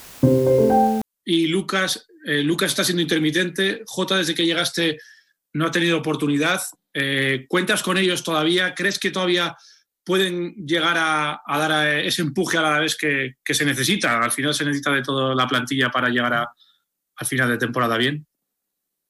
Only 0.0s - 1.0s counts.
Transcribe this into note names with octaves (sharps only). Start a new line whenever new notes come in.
C3 C5
C5
A3
G5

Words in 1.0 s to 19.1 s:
y Lucas, Lucas está siendo intermitente, J desde que llegaste no ha tenido oportunidad Eh, ¿Cuentas con ellos todavía? ¿Crees que todavía pueden llegar a, dar ese empuje a la vez que, se necesita? Al final se necesita de toda la plantilla para llegar a, al final de temporada bien.